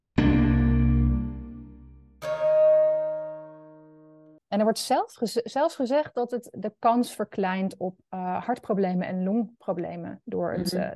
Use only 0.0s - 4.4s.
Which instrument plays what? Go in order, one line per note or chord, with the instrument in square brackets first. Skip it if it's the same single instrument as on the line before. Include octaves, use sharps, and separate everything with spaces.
[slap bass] C2 A#3 D4
[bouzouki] D#3 D#4 C#5